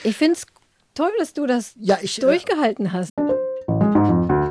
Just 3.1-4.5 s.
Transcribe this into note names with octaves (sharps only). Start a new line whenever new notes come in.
D4
C5
A1
G#3
G#2
F2
D2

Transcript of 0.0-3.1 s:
Ich finde es Toll, dass du das ja, ich, äh, durchgehalten hast.